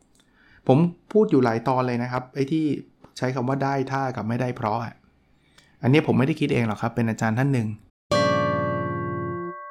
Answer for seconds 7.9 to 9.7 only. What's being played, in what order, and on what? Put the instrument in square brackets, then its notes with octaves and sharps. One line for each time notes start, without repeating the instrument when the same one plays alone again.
[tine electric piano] G2 A#2 C#3 [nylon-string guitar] F3 [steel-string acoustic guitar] D5 [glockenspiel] C#6 G6 B6